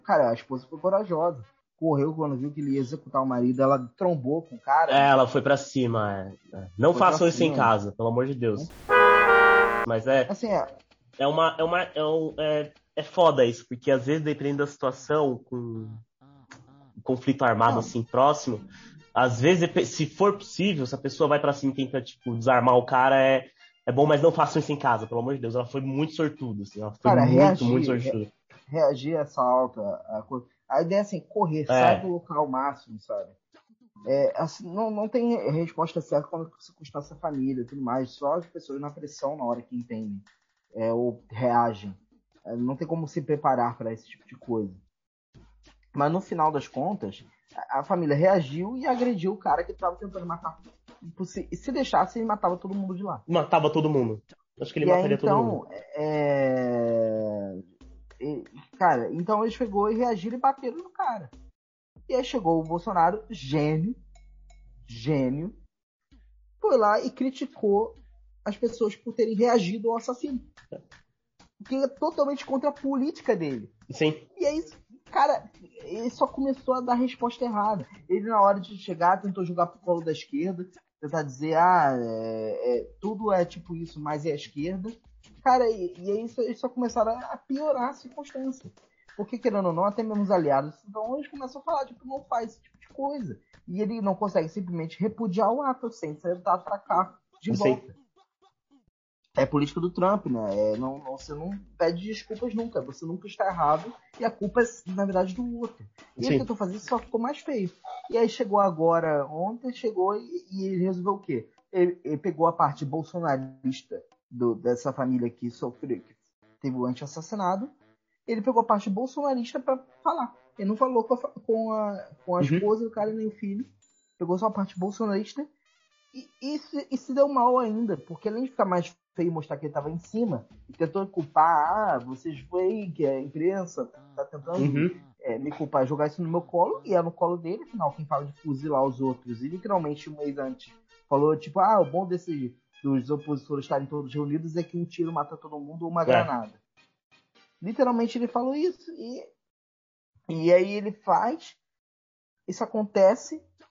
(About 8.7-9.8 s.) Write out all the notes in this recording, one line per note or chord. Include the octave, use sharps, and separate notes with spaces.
A#2 G#3 G#4 B4
G4 A#4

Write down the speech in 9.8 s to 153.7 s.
Mas é, Assim, é, é uma. É, uma é, um- é, é foda isso, porque às vezes, dependendo da situação, com conflito armado Não. assim próximo, às vezes, se for possível, se a pessoa vai pra cima e tenta, tipo, desarmar o cara, é, é bom, mas não façam isso em casa, pelo amor de Deus. Ela foi muito sortuda, assim. Ela foi Cara, muito, reagir, muito sortuda. Reagir a essa alta. A, coisa. a ideia é assim, correr, É. sai do local máximo, sabe? É, assim, não, não tem resposta certa quando você circunstância a família e tudo mais. Só as pessoas na pressão na hora que entendem é, ou reagem. É, não tem como se preparar para esse tipo de coisa. Mas no final das contas, a, a família reagiu e agrediu o cara que estava tentando matar. Se, se deixasse, ele matava todo mundo de lá. Matava todo mundo. Acho que ele E aí, mataria todo mundo. então, é... Cara, então eles pegou e reagiram e bateram no cara. E aí chegou o Bolsonaro, gênio, gênio, foi lá e criticou as pessoas por terem reagido ao assassino. Que é totalmente contra a política dele. Sim. E aí, cara, ele só começou a dar resposta errada. Ele, na hora de chegar, tentou jogar pro colo da esquerda, tentar dizer, ah, é, é, tudo é tipo isso, mas é a esquerda. Cara, e, e aí isso- só começaram a piorar a circunstância. Porque, querendo ou não, até mesmo os aliados, então eles começam a falar, tipo, não faz esse tipo de coisa. E ele não consegue simplesmente repudiar o ato sem tentar atacar de volta. É política do Trump, né? É, não, não- você não pede desculpas nunca. Você nunca está errado e a culpa é, na verdade, do outro. E ele tentou fazer isso, só ficou mais feio. E aí chegou agora, ontem, chegou e, e ele resolveu o quê? Ele, ele pegou a parte bolsonarista do- dessa família que sofreu, que teve o anti-assassinado. Ele pegou a parte bolsonarista pra falar. Ele não falou com a, com a, com a Uhum. esposa, o cara nem o filho. Pegou só a parte bolsonarista e, e, se, e se deu mal ainda, porque além de ficar mais feio mostrar que ele estava em cima, e tentou culpar, ah, vocês fake, a imprensa tá tentando Uhum. é, me culpar, jogar isso no meu colo, e é no colo dele, afinal, quem fala de fuzilar os outros, e literalmente um mês antes falou, tipo, ah, o bom desse dos opositores estarem todos reunidos é que um tiro mata todo mundo ou uma É. granada. Literalmente ele falou isso, e, e aí ele faz, isso acontece,